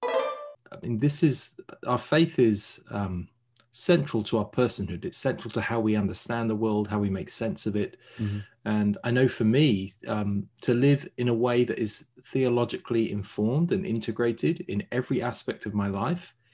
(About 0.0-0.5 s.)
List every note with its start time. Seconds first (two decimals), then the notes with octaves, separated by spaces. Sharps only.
0.03 B4
0.08 E5
0.14 C5
0.19 D5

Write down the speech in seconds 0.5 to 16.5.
I mean, this is our faith is um, central to our personhood. It's central to how we understand the world, how we make sense of it. Mhm. And I know for me, um, to live in a way that is theologically informed and integrated in every aspect of my life